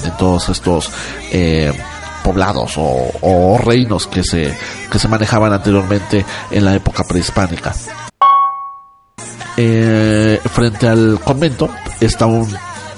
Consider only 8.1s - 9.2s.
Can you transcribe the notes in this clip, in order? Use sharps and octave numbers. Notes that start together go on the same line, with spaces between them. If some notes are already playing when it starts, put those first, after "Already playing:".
G5 C#6